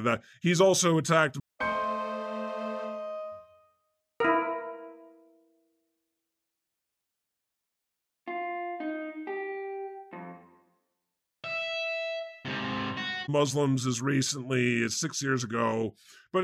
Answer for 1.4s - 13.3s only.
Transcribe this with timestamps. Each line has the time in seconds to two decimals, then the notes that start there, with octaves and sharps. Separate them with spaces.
1.60 A3 C5 D#5 C6 G6 C#7
4.20 E4 A#4
8.28 F4
8.80 D#4
9.27 G4
10.13 F2
11.44 E5
12.45 G#2 C3
12.97 F#4